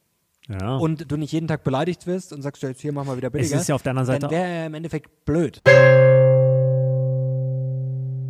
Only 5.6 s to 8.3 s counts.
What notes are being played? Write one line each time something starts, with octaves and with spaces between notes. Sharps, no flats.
C3 C5 C#5 G#6 C7